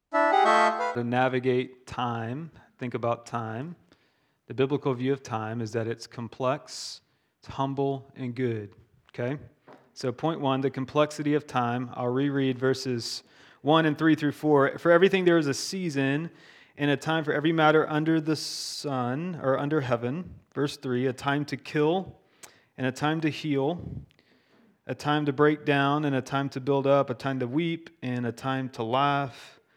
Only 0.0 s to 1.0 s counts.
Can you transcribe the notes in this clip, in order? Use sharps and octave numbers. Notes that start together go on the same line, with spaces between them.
D4 E4 E5
G4 G#4 F#5
A3 F4 D#5 E5 C#6 G6
B4 F5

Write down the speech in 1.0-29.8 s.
to navigate time, think about time. The biblical view of time is that it's complex, it's humble, and good. Okay? So, point one, the complexity of time. I'll reread verses 1 and 3 through 4. For everything there is a season and a time for every matter under the sun or under heaven. Verse 3 a time to kill and a time to heal, a time to break down and a time to build up, a time to weep and a time to laugh